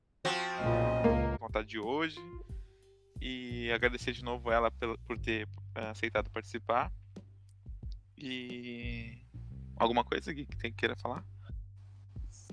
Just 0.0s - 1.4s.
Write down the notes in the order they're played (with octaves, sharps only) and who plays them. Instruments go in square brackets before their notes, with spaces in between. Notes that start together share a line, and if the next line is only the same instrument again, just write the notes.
[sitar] F3 C4 F#4
[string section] B1 A#2 C#3 [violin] D#5
[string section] C#2 A#4 [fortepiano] A#3